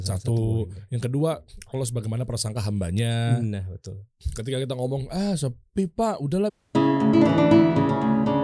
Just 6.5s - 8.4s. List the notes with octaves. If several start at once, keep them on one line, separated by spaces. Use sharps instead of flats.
C#3 E4
D2
E4
D4
E3 C#4
D4
D2 E4
C#3
C#4
D2
C#3 D4